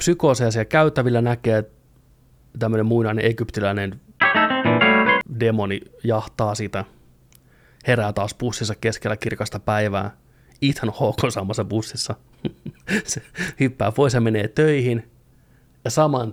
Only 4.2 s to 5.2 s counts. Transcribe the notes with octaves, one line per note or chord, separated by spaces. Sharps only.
E4 G4 C#5
A3 D#4 A4
C4
A#2 E3 D4
G3 A3 F#4 C#5 F5
C2 B4 C#5 C6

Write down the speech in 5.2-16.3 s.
demoni jahtaa sitä. Herää taas bussissa keskellä kirkasta päivää. Ethan Hawke on samassa bussissa. se hyppää pois ja menee töihin. Ja saman